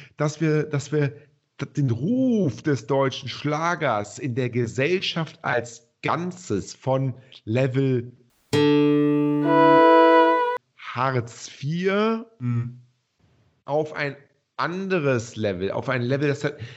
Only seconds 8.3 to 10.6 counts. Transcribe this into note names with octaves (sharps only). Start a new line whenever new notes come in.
D3
E4 B4